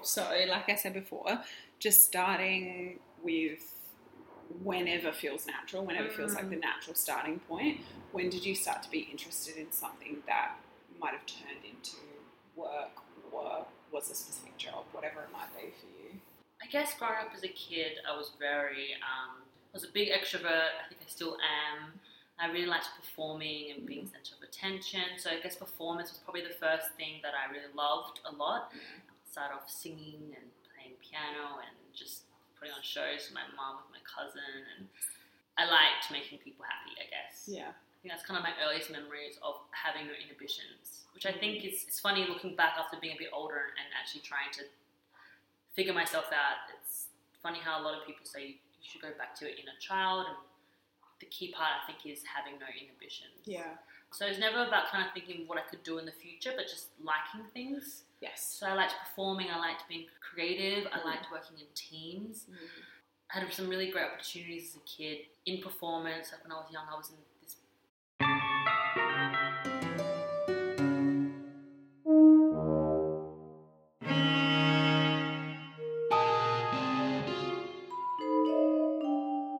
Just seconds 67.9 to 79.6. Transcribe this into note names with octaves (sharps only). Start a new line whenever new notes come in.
C#3 A5 D6
A5 C#6
E5 F5 D#6 E6
F#4 A#4 A#5
C#3 G5
E5
C4
E3
D5
F#4
C#3
D#4
D#2
D#3 C#4
A#4
F#4 G#4 D#5 G#5 A5 D#6
C#2 C4 D5
F4 F#4
B5
D#4 A4 C5 B5
D#4 C#5 D#5 E5
D4 G5